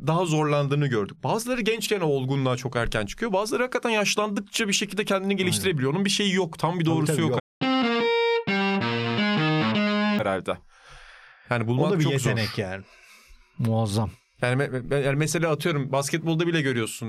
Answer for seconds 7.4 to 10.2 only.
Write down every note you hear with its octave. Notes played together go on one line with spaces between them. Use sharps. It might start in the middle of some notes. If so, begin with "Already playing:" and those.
C4
A#3
A#4
G3
A#2
G#3
D#3
A2
G#3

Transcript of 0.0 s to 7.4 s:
daha zorlandığını gördük. Bazıları gençken o olgunluğa çok erken çıkıyor. Bazıları hakikaten yaşlandıkça bir şekilde kendini geliştirebiliyor. Onun bir şeyi yok. Tam bir Tabii, doğrusu tabii, yok, yok.